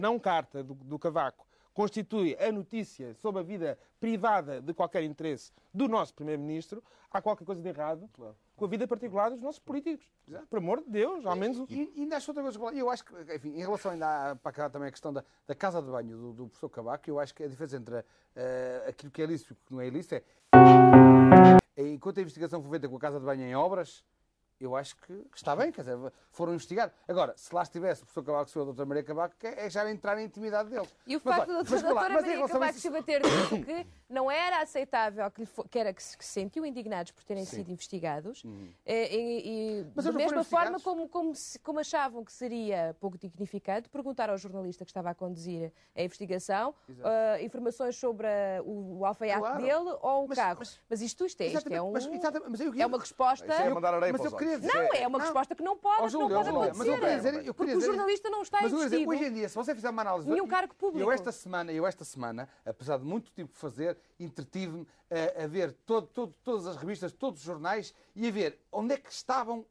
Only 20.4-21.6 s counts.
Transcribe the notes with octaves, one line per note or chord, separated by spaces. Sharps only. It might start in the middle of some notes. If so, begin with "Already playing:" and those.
C3 F#4
C3
F#3